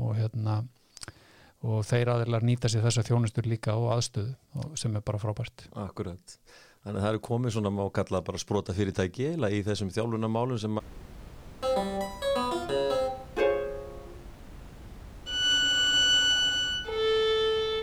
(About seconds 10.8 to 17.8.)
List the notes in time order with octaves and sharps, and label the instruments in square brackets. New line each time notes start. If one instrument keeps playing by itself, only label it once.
[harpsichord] C4
G3
B5
C#5
B3
F4
C#3
C4
[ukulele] F4 G#4 C5 C#5
[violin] F#6
A4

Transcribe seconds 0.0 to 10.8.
og hérna og þeir aðilar nýta sér þessa þjónustur líka og aðstöðu sem er bara frábært Akkurat, þannig að það eru komið svona má kalla bara sprota fyrirtæki í þessum þjálfunamálum sem